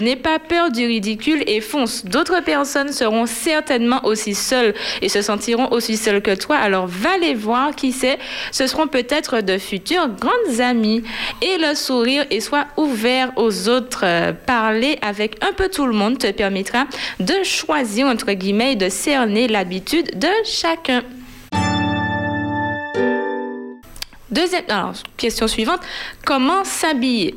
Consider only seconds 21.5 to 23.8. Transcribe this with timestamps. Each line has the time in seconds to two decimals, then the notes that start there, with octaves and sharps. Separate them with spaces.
21.52 F#2 A2 D4 A5 A6
22.94 B3 G4 A#4